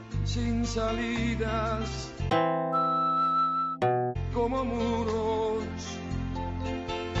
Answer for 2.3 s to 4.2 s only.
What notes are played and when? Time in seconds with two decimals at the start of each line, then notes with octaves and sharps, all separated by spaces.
2.31 E3 C4
2.73 E6
3.82 B2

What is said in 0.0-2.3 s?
sin salidas